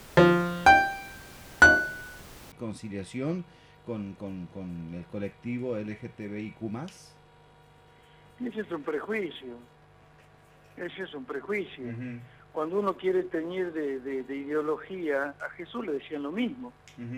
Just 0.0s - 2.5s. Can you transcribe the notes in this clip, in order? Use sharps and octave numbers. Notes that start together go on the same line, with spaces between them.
F3
G5
F#6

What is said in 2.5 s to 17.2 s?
conciliación con, con, con, el colectivo LGTBIQ? Ese es un prejuicio. Ese es un prejuicio. Cuando uno quiere teñir de, ideología, a Jesús le decían lo mismo.